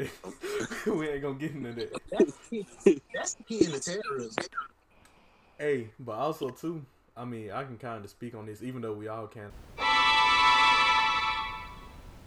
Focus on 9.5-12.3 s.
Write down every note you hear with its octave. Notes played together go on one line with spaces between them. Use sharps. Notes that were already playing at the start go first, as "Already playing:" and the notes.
A5 B5 C#6 D6 E6